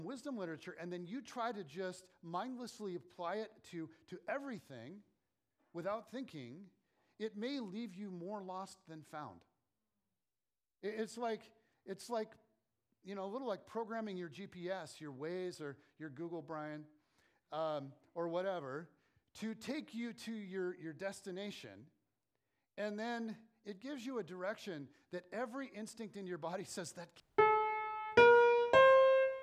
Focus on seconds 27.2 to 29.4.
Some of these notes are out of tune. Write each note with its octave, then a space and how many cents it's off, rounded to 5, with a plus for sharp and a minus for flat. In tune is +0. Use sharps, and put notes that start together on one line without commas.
A4 -35
A#4 +35
C5 +20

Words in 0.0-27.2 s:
wisdom literature and then you try to just mindlessly apply it to, to everything without thinking, it may leave you more lost than found. It's like, it's like, you know, a little like programming your GPS, your Waze, or your Google, Brian, um, or whatever, to take you to your, your destination. And then it gives you a direction that every instinct in your body says that